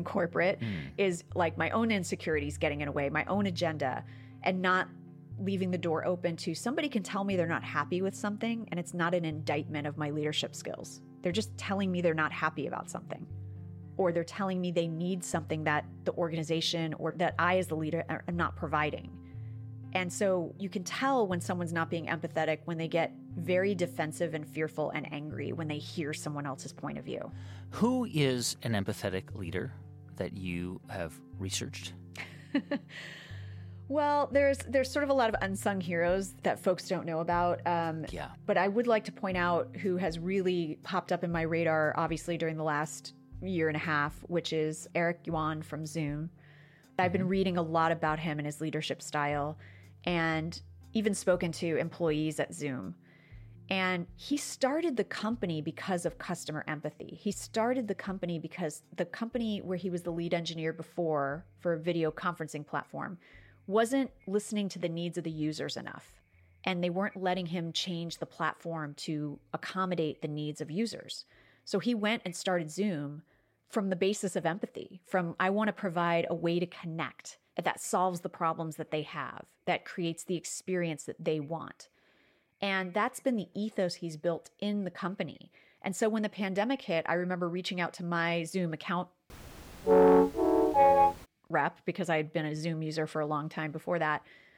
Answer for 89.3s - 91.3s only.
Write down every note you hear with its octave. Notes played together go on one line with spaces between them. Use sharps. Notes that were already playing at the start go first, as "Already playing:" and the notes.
F#3 C#4 A4
D#4 E4 F#4 A4
F2 C#5 G#5